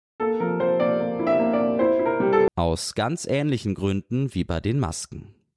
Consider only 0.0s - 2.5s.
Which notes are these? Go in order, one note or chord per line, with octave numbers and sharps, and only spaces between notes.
A#3 A4
F3 A#4
F3 C5
A#3 D5
A#3
E4
E5
A#3
D5
A#3
E4 C5
E4
A#4
G3
A4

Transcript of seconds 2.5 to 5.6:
Aus ganz ähnlichen Gründen wie bei den Masken.